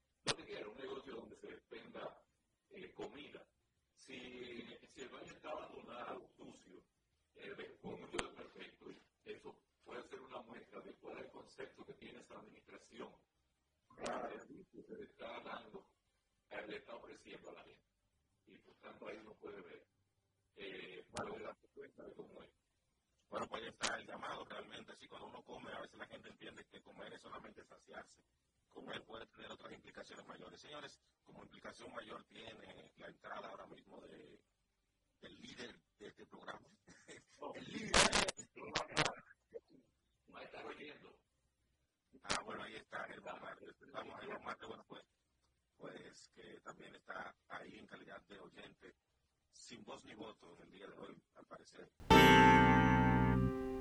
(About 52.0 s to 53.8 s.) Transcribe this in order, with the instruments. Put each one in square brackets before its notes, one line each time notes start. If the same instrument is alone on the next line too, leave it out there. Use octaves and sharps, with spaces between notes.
[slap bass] B1 [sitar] D#3 A4 [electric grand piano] C4 G4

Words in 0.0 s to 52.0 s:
no te quiero, un negocio donde se despenda eh, comida. Si, si, el baño está abandonado, sucio, eh, con mucho perfecto, eso puede ser una muestra de cuál es el concepto que tiene esta administración que se le está dando, le está ofreciendo a la gente. Y por tanto ahí uno puede ver eh, cuál es cuenta de cómo es. Bueno, pues ahí está el llamado realmente. Así cuando uno come, a veces la gente entiende que comer es solamente saciarse. Comer puede tener otras implicaciones mayores. Señores, como implicación mayor tiene la entrada ahora mismo de, del líder de este programa. el líder Ah, bueno, ahí está el Vamos a Marte, bueno, pues, pues que también está ahí en calidad de oyente, sin voz ni voto en el día de hoy, al parecer.